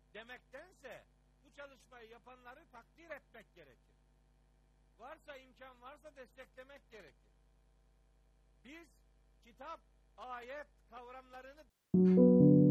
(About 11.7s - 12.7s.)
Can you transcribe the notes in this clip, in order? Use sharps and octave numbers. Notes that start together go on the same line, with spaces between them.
F#3
B3
D3